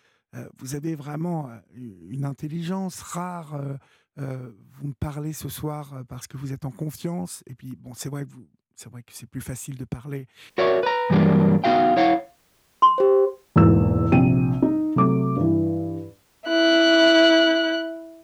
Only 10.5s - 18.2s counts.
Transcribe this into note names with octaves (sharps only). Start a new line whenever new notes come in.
F#4 A#4 C#5 D5 E5
B4 A#5
G2 E3 F#3 G3 A#3 D4
B3 D#4 F#4 F5 G5
E4 C#5 F5 F#5
C6
G4 C5
E1 E2 G#2 A#3 E6
A#1 C3 G5 D#7
D#4
C3 F#3 A3 D6
G2 E3
E4 F#6